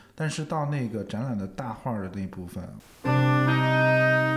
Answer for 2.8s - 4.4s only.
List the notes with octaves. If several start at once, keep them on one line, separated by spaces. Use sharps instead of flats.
C3 G3 C4 D4 G4 A#4
D#4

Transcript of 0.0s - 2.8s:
但是到那个展览的大画的那部分，